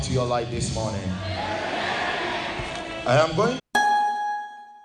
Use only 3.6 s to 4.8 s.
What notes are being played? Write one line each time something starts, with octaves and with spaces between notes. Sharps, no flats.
G#5